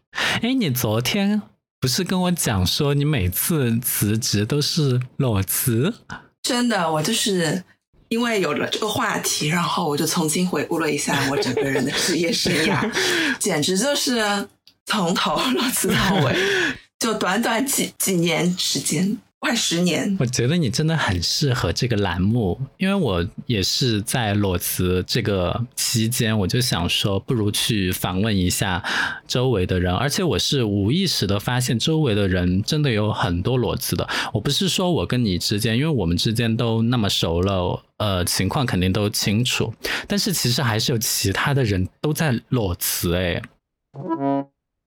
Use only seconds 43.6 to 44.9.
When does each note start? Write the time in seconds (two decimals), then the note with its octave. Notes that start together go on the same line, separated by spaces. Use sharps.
43.96 C#3
44.02 F#3
44.08 E4
44.14 C#3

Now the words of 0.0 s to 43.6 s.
哎，你昨天不是跟我讲说你每次辞职都是裸辞？真的，我就是因为有了这个话题，然后我就重新回顾了一下 我整个人的职业生涯，简直就是从头到尾，就短短几几年时间，快十年。我觉得你真的很适合这个栏目，因为我也是在裸辞这个期间，我就想说，不如去访问一下周围的人，而且我是无意识的发现，周围的人真的有很多裸辞的。我不是说我跟你之间，因为我们之间都那么熟了，呃，情况肯定都清楚，但是其实还是有其他的人都在裸辞，诶。